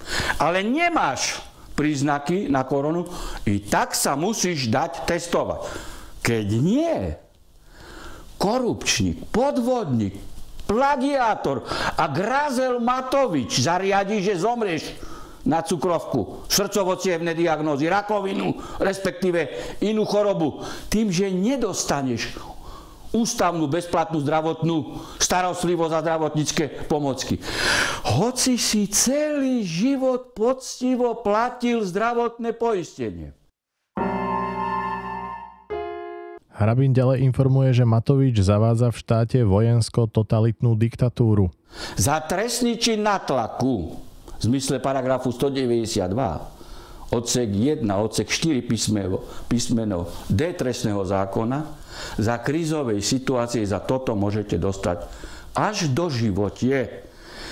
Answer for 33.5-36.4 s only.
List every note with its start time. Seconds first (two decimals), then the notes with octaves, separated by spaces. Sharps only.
33.97 B1 G3 A5 A#5 C6
35.70 F4 G#4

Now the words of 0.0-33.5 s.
ale nemáš príznaky na koronu, i tak sa musíš dať testovať. Keď nie, korupčník, podvodník, plagiátor a Grazel Matovič zariadi, že zomrieš na cukrovku, srdcovo diagnózy, rakovinu, respektíve inú chorobu, tým, že nedostaneš ústavnú bezplatnú zdravotnú starostlivosť a zdravotnícke pomocky. Hoci si celý život poctivo platil zdravotné poistenie.